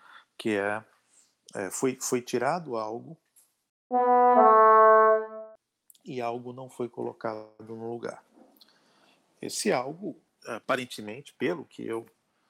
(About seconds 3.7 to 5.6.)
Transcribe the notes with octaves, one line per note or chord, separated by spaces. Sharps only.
B3
A3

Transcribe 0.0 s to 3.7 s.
que é, é, foi, foi tirado algo